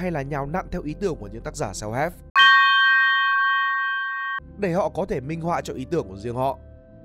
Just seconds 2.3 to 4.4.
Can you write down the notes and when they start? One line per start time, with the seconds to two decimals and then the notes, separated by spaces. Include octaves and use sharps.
2.36 C#6 G6 A#6 G7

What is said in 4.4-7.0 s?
để họ có thể minh họa cho ý tưởng của riêng họ.